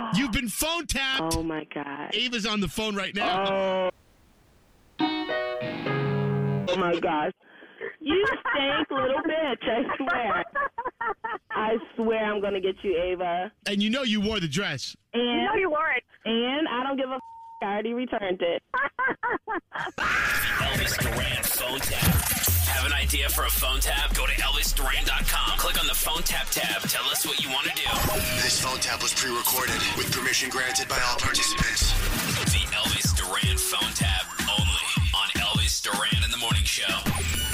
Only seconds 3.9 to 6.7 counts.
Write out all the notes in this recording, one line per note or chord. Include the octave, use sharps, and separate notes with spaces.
D#4 F#4 F#5
B4 D#5
A#2 E3
C#3 G#4 C5
G2